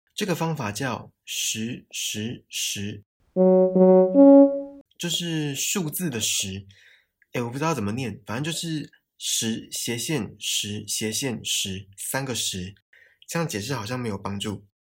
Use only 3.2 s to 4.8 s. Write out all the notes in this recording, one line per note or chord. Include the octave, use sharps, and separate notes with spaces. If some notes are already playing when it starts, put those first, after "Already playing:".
F#3
F#3
C#4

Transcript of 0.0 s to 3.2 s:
这个方法叫十十十，